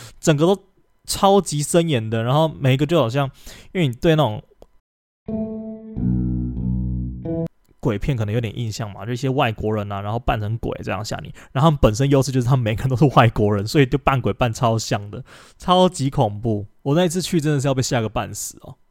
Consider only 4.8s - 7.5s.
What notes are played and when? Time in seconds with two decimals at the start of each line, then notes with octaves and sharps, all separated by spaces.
5.28 A3
5.97 B1
6.57 B1
7.25 E3